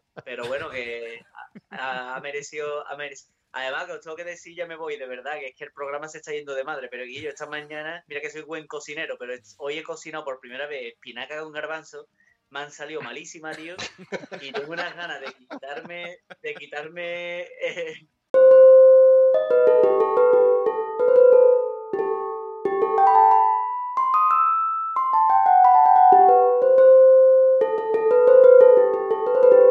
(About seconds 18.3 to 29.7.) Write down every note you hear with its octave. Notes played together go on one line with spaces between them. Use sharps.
C5
C5
D#5
B4
A4
G4
A4
B4
G4
A4
B4
C5
B4
A4
G4
A4
G4
A4
G5
B5
A5
B5
C6
D#6
E6
C6
A5
G5
F#5
B5
A5
G5
F#5
G4
B4
C5
C5
A4
A4
A4
B4
C5
B4
A4
G4
G4
A4
B4
C5
B4
G4